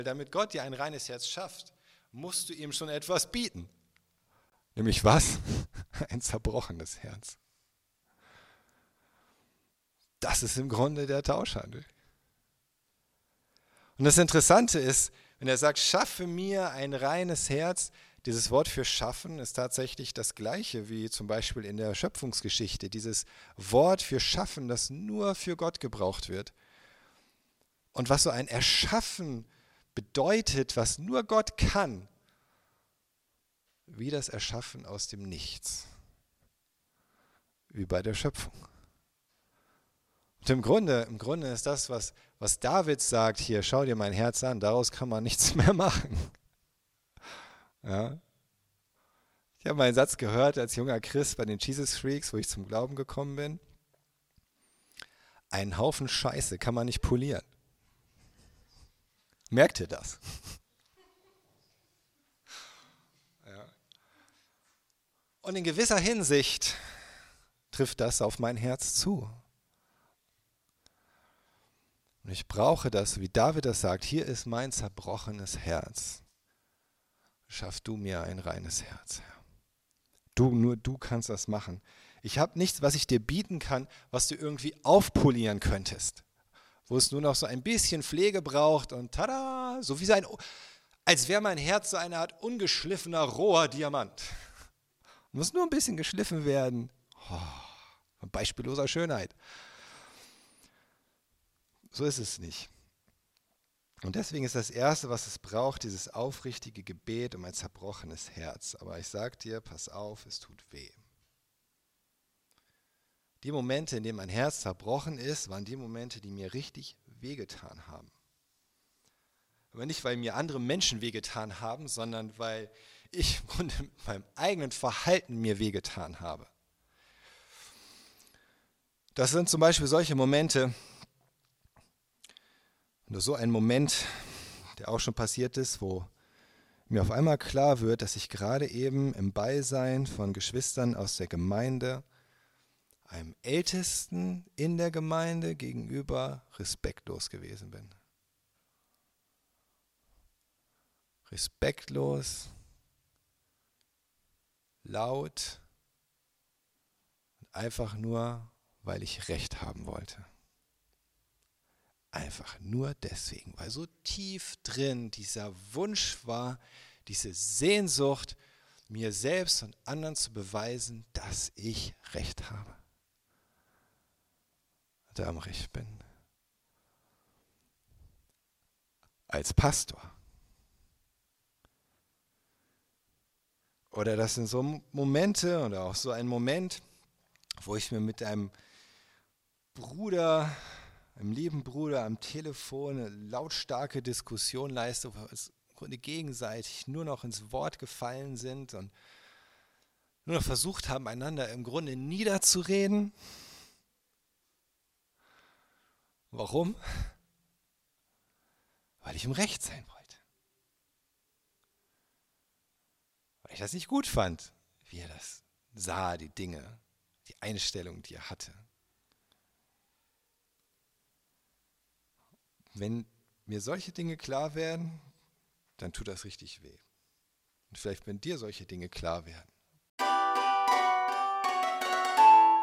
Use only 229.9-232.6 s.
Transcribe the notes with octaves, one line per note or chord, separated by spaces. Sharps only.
E4 G4 B4 D5
G4 B4 D5
B5
F#4 B4 D5 C#6
G4 D5
F#4 C#5 C#6
E5
F#4 C#5 F#5
E5
F#5
E4 A4 C#5 A5